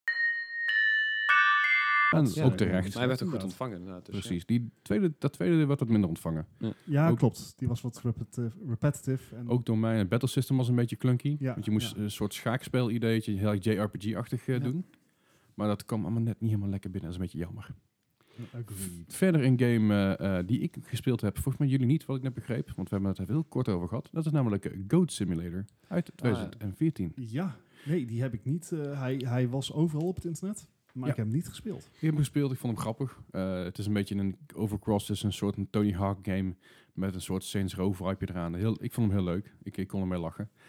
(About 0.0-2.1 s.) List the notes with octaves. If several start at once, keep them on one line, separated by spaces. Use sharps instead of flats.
A#6
A6 F#7
D6 F#6 G6 A6 C#7 E7
C7